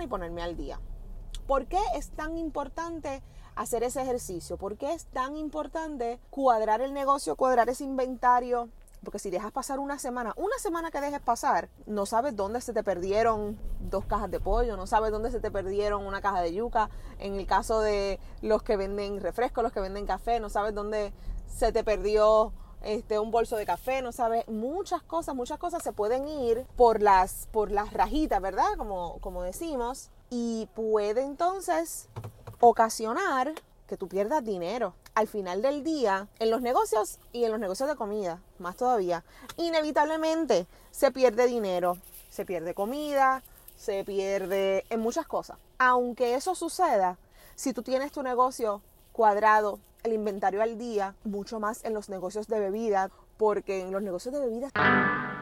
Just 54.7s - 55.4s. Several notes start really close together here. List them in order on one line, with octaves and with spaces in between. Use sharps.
G#3 D3 G3 B3